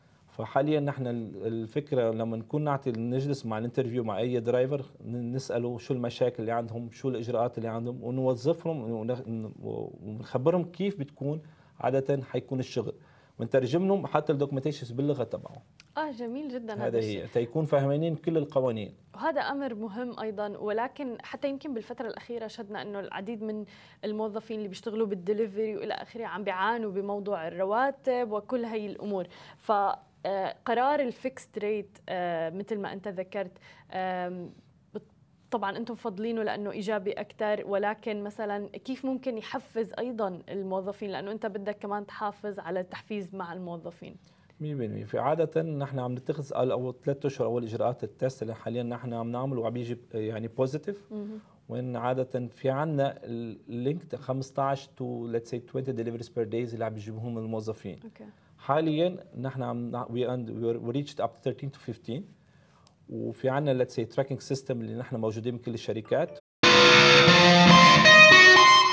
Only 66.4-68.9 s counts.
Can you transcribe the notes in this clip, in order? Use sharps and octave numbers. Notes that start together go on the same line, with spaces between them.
F4 B4
F3
D2 C6
D#5
F#4
C6